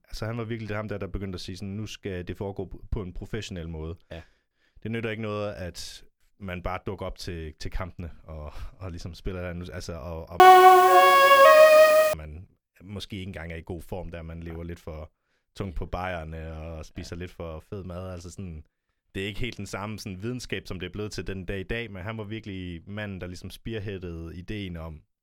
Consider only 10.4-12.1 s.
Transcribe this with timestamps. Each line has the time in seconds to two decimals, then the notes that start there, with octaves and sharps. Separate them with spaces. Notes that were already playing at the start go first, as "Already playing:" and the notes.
Already playing: F#4
10.91 C#5
11.45 D#5